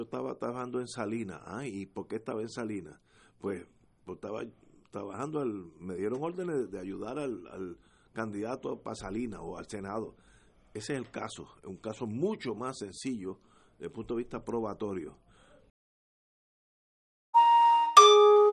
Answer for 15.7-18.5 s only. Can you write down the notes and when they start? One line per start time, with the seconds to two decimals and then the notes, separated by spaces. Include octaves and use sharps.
17.34 A#5
17.97 G#4 D6